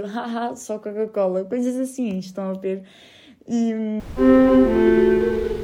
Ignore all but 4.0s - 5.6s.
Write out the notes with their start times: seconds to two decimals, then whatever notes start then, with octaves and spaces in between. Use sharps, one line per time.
4.18 C4 G4
4.34 G#4
4.49 G4
4.64 A3 F4
4.75 F4
4.86 F#4
4.98 G#4
5.21 A#4
5.33 A4
5.44 G#4